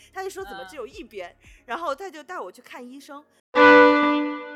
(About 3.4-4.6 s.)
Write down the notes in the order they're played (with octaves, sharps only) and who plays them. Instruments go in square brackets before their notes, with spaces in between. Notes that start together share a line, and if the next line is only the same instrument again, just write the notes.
[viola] D4 [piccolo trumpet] B4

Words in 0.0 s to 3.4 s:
她就说怎么只有一边，然后她就带我去看医生，